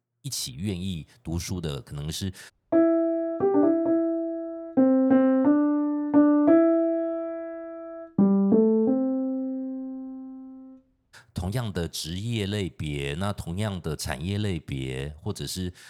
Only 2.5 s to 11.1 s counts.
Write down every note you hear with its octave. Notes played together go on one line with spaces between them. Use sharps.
E4
G4
D4
E4
E4
C4
C4
D4
D4
E4
G3
A3
C4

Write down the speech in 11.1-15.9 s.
同样的职业类别，那同样的产业类别，或者是